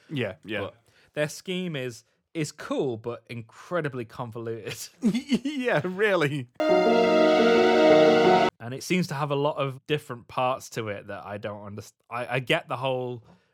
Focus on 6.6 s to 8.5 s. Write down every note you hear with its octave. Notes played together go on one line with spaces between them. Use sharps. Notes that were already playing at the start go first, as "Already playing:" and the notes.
Already playing: D#4 F5
F#3
A#3 E5
D#4
D#4 F#5
A#3
F#3
D#4
D#3
A#3
F#3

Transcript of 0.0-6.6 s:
Yeah, yeah. But their scheme is is cool, but incredibly convoluted. yeah, really.